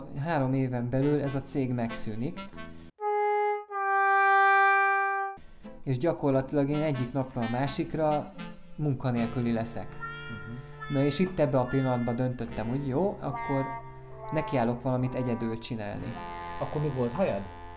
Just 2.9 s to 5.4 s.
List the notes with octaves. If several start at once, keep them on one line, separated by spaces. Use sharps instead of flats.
G#4
G4